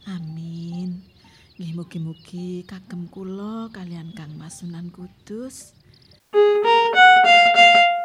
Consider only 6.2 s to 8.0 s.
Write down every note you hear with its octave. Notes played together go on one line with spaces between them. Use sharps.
G#4
A#4
F#5
F5
F5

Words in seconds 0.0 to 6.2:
amin. Nggih mugi-mugi kagem kula kalian Kang Mas Sunan Kudus.